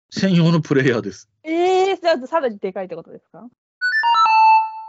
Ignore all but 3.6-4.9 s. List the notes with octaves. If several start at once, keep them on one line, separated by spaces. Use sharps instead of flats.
F#6
A6
A#5
E6
A5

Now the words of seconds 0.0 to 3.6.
専用のプレイヤーです。えー、じゃあさらにでかいってことですか？